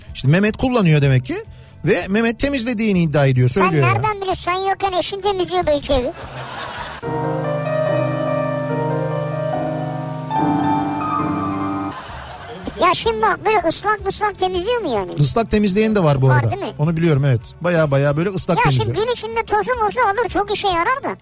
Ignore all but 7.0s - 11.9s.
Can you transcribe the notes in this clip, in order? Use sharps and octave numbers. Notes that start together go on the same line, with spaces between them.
C2 C3 D#3 A#4
C5
D5
D#5
C2 C3 D#3 D5
D#5
D5
D5
C2 C3 D#3 A#4
C5
D5
D#5
C2 C3 D#3 F#5
A5
A1 G2 D3 G5
G5
A5
D#6
D6
A1 G2 D3 C6
D6
C6
D6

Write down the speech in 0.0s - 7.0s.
İşte Mehmet kullanıyor demek ki. Ve Mehmet temizlediğini iddia ediyor, Sen söylüyor. ya. nereden biliyorsun? Sen yokken eşin temizliyor belki evi.